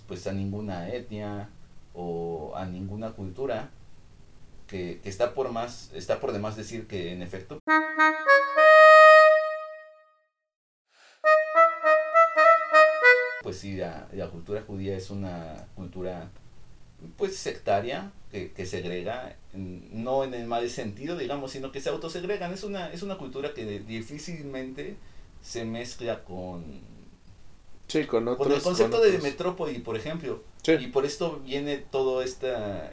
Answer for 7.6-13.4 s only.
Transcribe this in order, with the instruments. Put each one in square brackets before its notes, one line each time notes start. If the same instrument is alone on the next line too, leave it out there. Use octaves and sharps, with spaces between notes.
[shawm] D#4
D#4
C#5
D#5
D#5
E5
D#5
E5
D#5
E5
D#5
B4